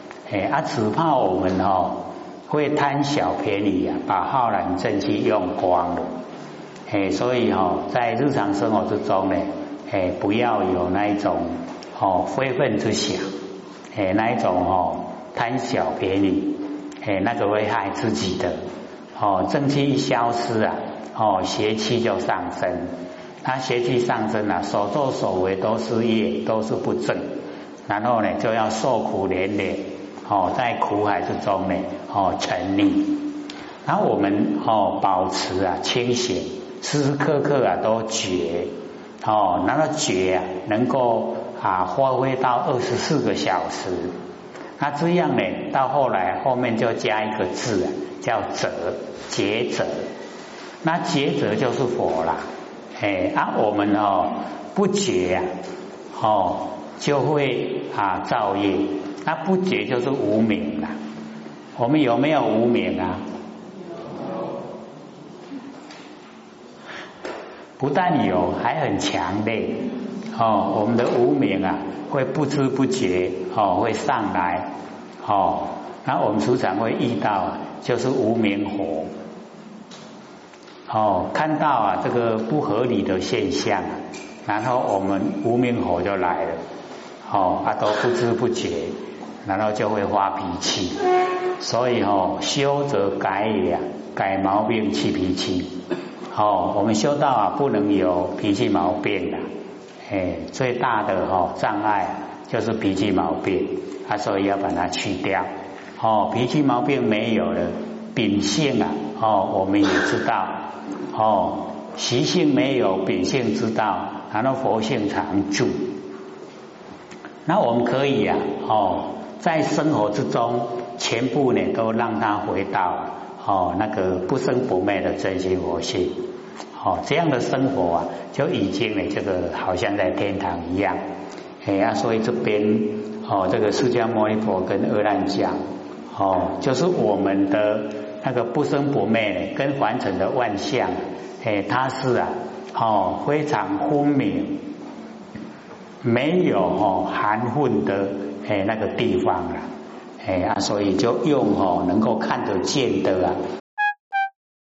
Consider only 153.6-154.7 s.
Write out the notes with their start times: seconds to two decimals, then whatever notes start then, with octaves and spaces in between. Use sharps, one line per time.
153.79 G#5
154.14 G5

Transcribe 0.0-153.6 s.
哎，啊，只怕我们哦会贪小便宜啊，把浩然正气用光了，哎，所以哈，在日常生活之中呢，哎，不要有那一种哦非分之想，哎，那一种哦贪小便宜，哎，那个危害自己的，哦，正气一消失啊，哦，邪气就上升。他邪气上升了，所作所为都是业，都是不正，然后呢就要受苦连连，哦，在苦海之中呢，哦沉溺。然后我们哦保持啊清醒，时时刻刻啊都觉，哦，那个觉啊能够啊发挥到二十四个小时。那这样呢，到后来后面就加一个字啊，叫者觉者。那觉者就是佛啦。哎啊，我们哦不觉呀，哦就会啊造业，那不觉就是无名了。我们有没有无名啊？不但有，还很强烈哦。我们的无名啊，会不知不觉哦会上来哦。那我们时常会遇到，就是无名火。哦，看到啊这个不合理的现象，然后我们无名火就来了，哦，啊都不知不觉，然后就会发脾气，所以哦修则改也，改毛病去脾气，哦我们修道啊不能有脾气毛病的，哎最大的哈障碍就是脾气毛病，啊所以要把它去掉，哦脾气毛病没有了，秉性啊哦我们也知道。哦，习性没有，秉性知道，然后佛性常住。那我们可以啊，哦，在生活之中，全部呢都让它回到哦那个不生不灭的真心佛性。哦，这样的生活啊，就已经呢这个好像在天堂一样。哎呀，所以这边哦，这个释迦牟尼佛跟阿难讲，哦，就是我们的。那个不生不灭，跟凡尘的万象，哎，它是啊，哦，非常分明，没有哦含混的哎那个地方了，哎啊，所以就用哦能够看得见的啊，